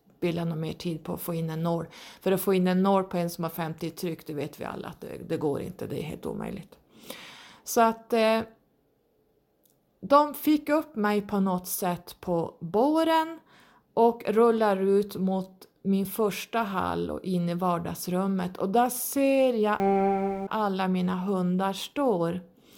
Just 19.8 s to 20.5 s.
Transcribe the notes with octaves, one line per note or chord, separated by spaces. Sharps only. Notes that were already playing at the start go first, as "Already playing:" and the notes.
Already playing: G3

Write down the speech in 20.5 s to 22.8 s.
alla mina hundar står.